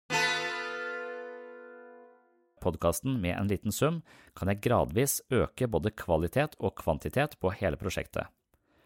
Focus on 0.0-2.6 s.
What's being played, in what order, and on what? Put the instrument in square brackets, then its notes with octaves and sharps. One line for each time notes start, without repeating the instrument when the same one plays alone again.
[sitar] B3 F4 A4